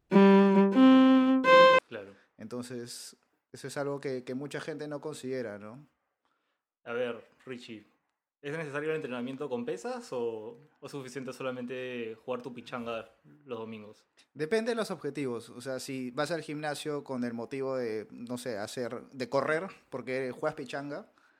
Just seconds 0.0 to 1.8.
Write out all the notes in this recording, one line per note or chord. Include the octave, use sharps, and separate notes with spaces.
G3
C4
C5